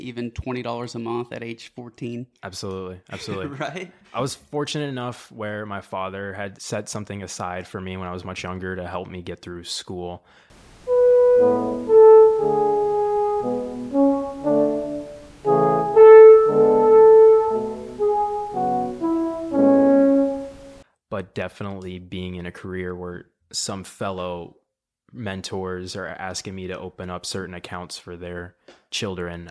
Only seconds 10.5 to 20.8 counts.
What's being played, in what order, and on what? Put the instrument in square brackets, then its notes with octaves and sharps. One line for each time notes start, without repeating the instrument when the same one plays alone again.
[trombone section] B4
A2 G#3 B3
A4
D3 A3 G#4
B2 G#3 B3
C#4
D3 A3 D4
C#3 E3 A3 G#4
A4
D3 G#3 B3 A4
B2 A3
G#4
C#3 F#3 B3 F#4
E4
A2 G#3 B3 C#4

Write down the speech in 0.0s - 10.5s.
even $20 a month at age 14? Absolutely. Absolutely. right? I was fortunate enough where my father had set something aside for me when I was much younger to help me get through school,